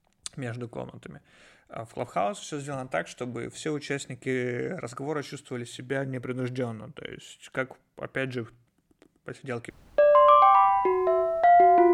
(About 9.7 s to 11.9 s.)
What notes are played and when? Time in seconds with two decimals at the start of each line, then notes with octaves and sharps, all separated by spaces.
9.98 D5
10.15 C6
10.28 D6
10.42 G5
10.55 B5
10.85 F#4
11.07 E5
11.44 F5
11.60 F#4
11.78 F4